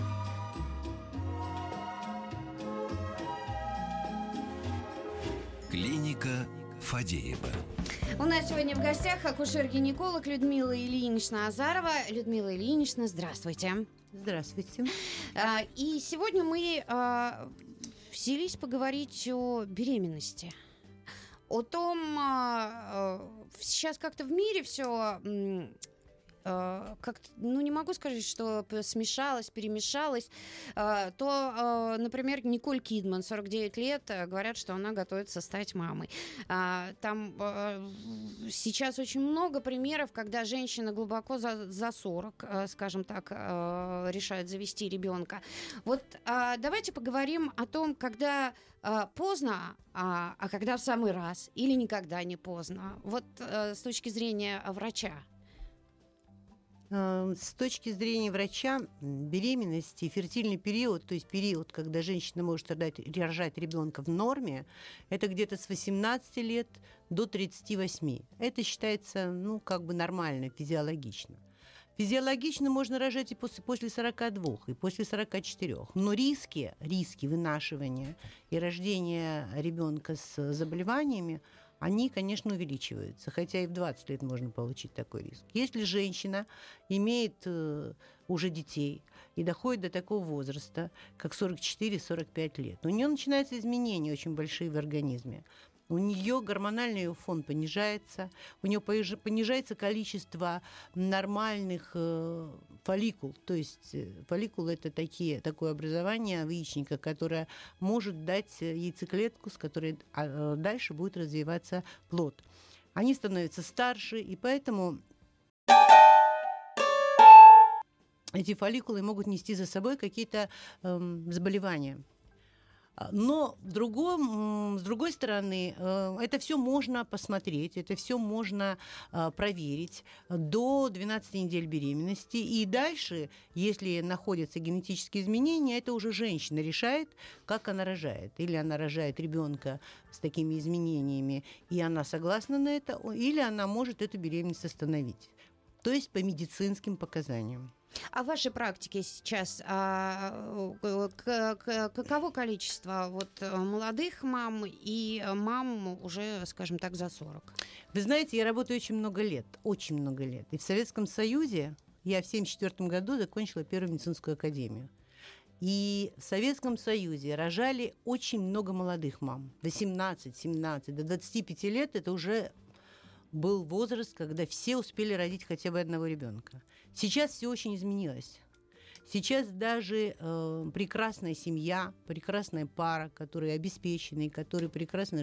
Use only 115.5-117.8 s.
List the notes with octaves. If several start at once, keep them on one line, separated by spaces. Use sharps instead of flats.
D5 G5 G#5
D#5 F#5 G5 A5
C#5 D5
A4 A#4 G#5 A5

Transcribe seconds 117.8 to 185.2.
эти фолликулы могут нести за собой какие-то эм, заболевания. А, Но в другом, с другой стороны, э, это все можно посмотреть, это все можно э, проверить до 12 недель беременности. И дальше, если находятся генетические изменения, это уже женщина решает, как она рожает. Или она рожает ребенка с такими изменениями, и она согласна на это, или она может эту беременность остановить. То есть по медицинским показаниям. А в вашей практике сейчас а, к- к- каково количество вот молодых мам и мам уже, скажем так, за 40? Вы знаете, я работаю очень много лет, очень много лет. И в Советском Союзе я в 1974 году закончила Первую медицинскую академию. И в Советском Союзе рожали очень много молодых мам. 18, 17, до 25 лет это уже был возраст, когда все успели родить хотя бы одного ребенка. Сейчас все очень изменилось. Сейчас даже э, прекрасная семья, прекрасная пара, которые обеспечены, которые прекрасно